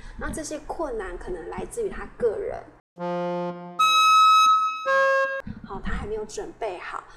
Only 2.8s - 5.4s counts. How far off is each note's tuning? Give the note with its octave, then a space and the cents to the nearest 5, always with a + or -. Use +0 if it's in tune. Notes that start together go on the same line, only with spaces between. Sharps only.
F3 +10
E6 -45
C#5 -45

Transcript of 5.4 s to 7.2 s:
好，他还没有准备好。